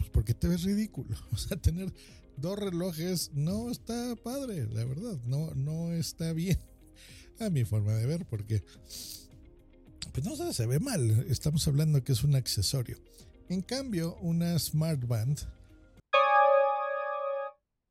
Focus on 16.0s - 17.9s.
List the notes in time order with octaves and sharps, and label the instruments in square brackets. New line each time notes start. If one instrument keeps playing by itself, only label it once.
[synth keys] C#5 D5 G#5 D6 D#6 G#6